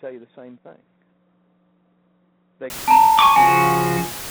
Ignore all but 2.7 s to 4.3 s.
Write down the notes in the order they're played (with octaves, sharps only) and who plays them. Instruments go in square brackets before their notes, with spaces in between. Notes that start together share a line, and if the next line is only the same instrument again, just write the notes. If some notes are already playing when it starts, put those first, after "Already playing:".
[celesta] A5 A#5
[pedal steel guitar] G#5 C#6 D6
[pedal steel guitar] C#3 F3 F#4 [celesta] G#5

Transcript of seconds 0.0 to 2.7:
tell you the same thing. They